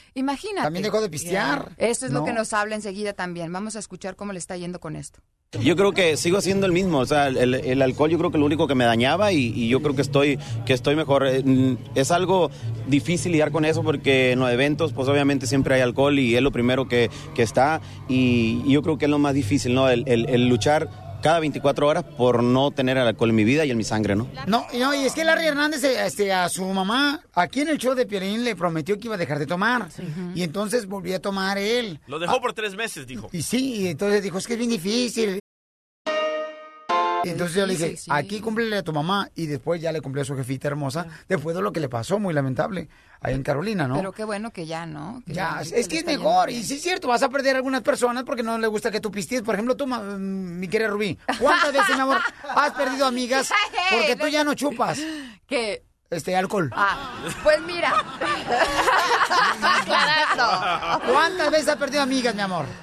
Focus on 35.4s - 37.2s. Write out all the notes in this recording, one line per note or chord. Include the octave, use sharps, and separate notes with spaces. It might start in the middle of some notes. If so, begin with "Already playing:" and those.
D#4 A#4 D#5
F4 A4 C5 F5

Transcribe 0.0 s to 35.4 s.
Imagínate. También dejó de pistear. Eso es lo que nos habla enseguida también. Vamos a escuchar cómo le está yendo con esto. Yo creo que sigo siendo el mismo, o sea, el, el alcohol yo creo que lo único que me dañaba y, y yo creo que estoy, que estoy mejor. Eh, mm, Es algo difícil lidiar con eso porque en los eventos pues obviamente siempre hay alcohol y es lo primero que, que está y, y yo creo que es lo más difícil, ¿no? El, el- el luchar cada 24 horas por no tener el alcohol en mi vida y en mi sangre, ¿no? No, y no, y es que Larry Hernández este, a su mamá, aquí en el show de Piolín, le prometió que iba a dejar de tomar. Y entonces volvió a tomar él. Lo dejó por tres meses, dijo. Y sí, y entonces dijo, es que es bien difícil.